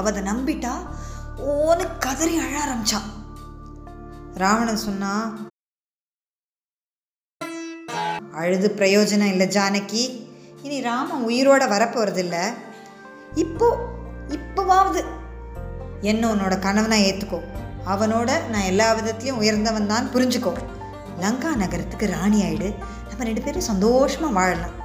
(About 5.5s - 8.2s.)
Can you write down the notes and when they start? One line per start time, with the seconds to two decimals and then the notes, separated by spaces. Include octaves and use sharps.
7.41 E4
7.88 E2 A#3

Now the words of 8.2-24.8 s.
அழுது பிரயோஜனம் இல்லை ஜானகி. இனி ராமன் உயிரோட வரப்போகிறதில்லை இப்போ இப்போவாவது. என்ன உன்னோட கணவனை ஏற்றுக்கோ அவனோட நான் எல்லா விதத்திலையும் உயர்ந்தவன் தான் புரிஞ்சுக்கோ. லங்கா நகரத்துக்கு ராணி ஆயிடு. நம்ம ரெண்டு பேரும் சந்தோஷமாக வாழலாம்.